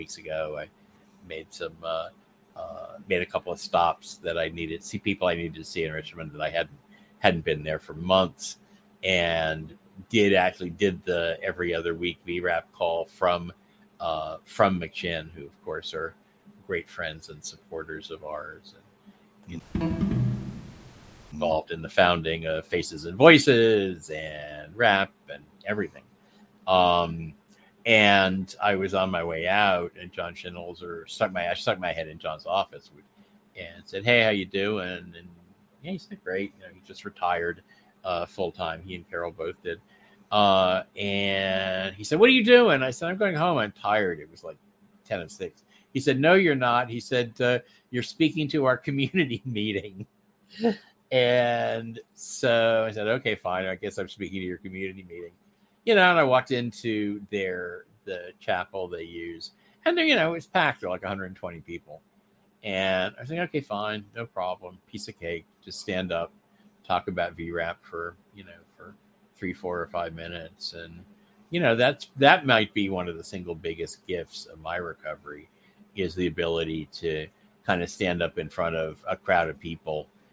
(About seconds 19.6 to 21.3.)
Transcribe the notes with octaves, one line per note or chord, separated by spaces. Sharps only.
F3
E3
F3
G3
B2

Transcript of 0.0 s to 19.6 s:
weeks ago. I made some uh, uh, made a couple of stops that I needed see people I needed to see in Richmond that I hadn't hadn't been there for months, and did actually did the every other week VRAP call from uh, from McShin, who of course are great friends and supporters of ours, and mm-hmm.